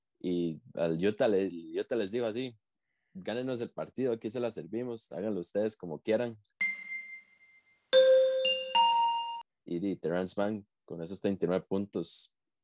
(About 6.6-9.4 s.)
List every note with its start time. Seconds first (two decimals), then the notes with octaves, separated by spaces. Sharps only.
6.61 C7
7.93 C5
8.45 F7
8.75 A#5